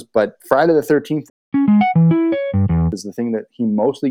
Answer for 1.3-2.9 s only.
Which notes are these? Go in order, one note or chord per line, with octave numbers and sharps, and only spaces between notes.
C#4
G#3
F#5
E3
E4
C#5
G2
E2